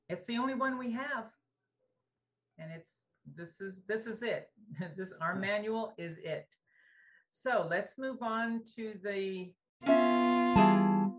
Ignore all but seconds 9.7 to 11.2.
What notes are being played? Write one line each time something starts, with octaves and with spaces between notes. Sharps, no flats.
B3 C#4 F4 E5
E3 G3 G#4 A5